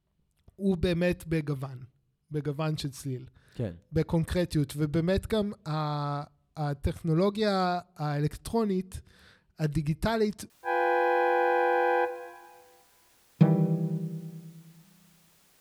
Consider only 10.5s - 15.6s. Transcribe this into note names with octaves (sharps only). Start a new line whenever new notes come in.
F4 B4 G5 G#5
D#3 E3 G3